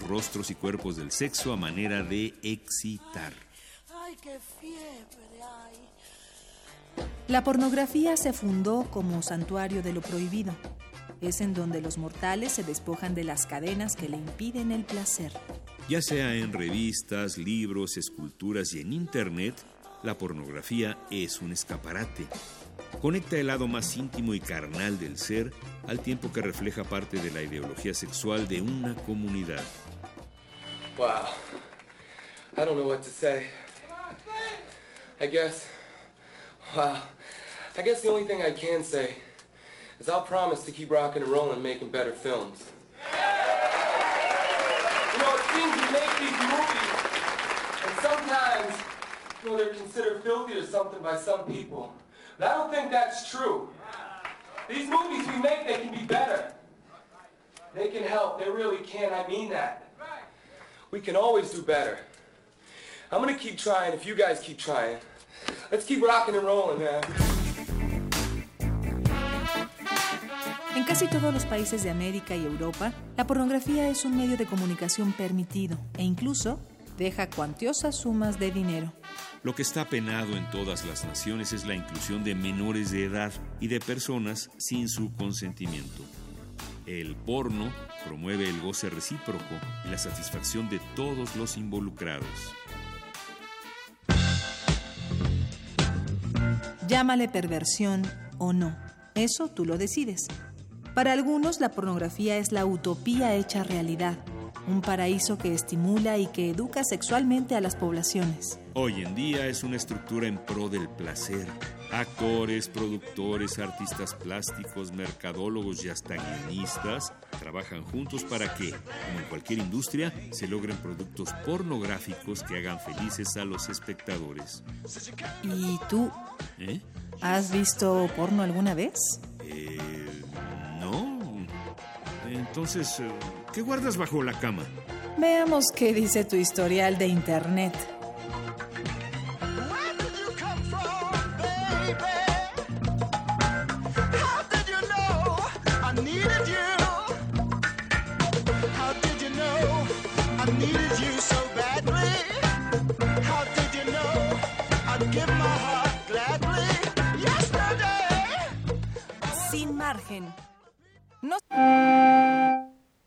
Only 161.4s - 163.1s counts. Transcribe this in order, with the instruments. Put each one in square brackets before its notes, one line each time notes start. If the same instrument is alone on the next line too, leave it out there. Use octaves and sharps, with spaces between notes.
[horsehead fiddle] C4 G5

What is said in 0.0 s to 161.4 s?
rostros y cuerpos del sexo a manera de excitar. ¡Ay, qué fiebre! La pornografía se fundó como santuario de lo prohibido. Es en donde los mortales se despojan de las cadenas que le impiden el placer. Ya sea en revistas, libros, esculturas y en Internet, la pornografía es un escaparate. Conecta el lado más íntimo y carnal del ser al tiempo que refleja parte de la ideología sexual de una comunidad. Wow. I don't know what to say. I guess Wow. I guess the only thing I can say is I'll promise to keep rocking and rolling and making better films. You know, it seems we make these movies, and sometimes well, they're considered filthy or something by some people. But I don't think that's true. These movies we make, they can be better. They can help. They really can. I mean that. We can always do better. I'm gonna keep trying if you guys keep trying. Let's keep rocking and rolling, man. En casi todos los países de América y Europa, la pornografía es un medio de comunicación permitido e incluso deja cuantiosas sumas de dinero. Lo que está penado en todas las naciones es la inclusión de menores de edad y de personas sin su consentimiento. El porno promueve el goce recíproco y la satisfacción de todos los involucrados. Llámale perversión o no, eso tú lo decides. Para algunos la pornografía es la utopía hecha realidad, un paraíso que estimula y que educa sexualmente a las poblaciones. Hoy en día es una estructura en pro del placer. Actores, productores, artistas plásticos, mercadólogos y hasta guionistas trabajan juntos para que, como en cualquier industria, se logren productos pornográficos que hagan felices a los espectadores. ¿Y tú? ¿Eh? ¿Has visto porno alguna vez? Eh. Entonces, eh, ¿qué guardas bajo la cama? Veamos qué dice tu historial de internet. No